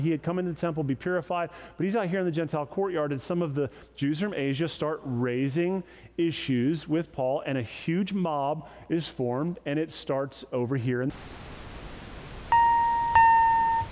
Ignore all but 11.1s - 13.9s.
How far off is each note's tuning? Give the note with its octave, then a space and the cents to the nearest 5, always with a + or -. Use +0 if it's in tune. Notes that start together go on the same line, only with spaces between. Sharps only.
A#5 +0
A#5 -40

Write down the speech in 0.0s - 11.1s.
He had come into the temple, be purified, but he's out here in the Gentile courtyard, and some of the Jews from Asia start raising issues with Paul, and a huge mob is formed, and it starts over here in